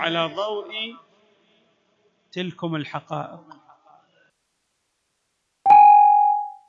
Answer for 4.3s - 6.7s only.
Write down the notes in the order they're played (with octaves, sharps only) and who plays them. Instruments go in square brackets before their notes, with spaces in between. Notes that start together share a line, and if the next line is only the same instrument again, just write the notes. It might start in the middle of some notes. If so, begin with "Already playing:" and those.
[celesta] G5 G#5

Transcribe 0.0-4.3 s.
على ضوء تلكم الحقائق